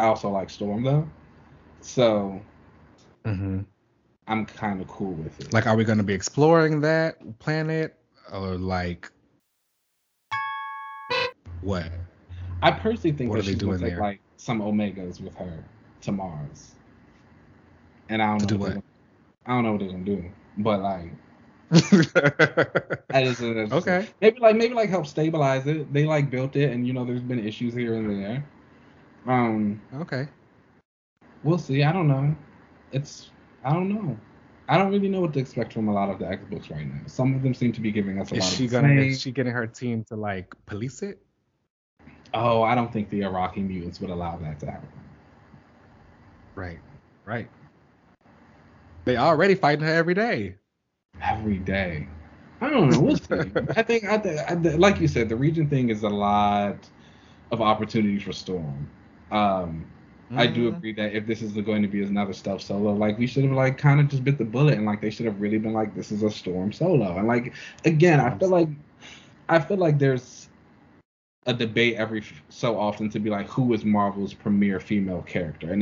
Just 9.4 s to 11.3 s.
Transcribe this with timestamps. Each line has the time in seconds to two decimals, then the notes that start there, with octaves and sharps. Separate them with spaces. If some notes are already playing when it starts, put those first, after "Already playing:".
10.32 A5 C#6 G#6
11.10 B4 C5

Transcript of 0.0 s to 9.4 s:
I also like Storm though, so mm-hmm. I'm kind of cool with it. Like, are we going to be exploring that planet, or like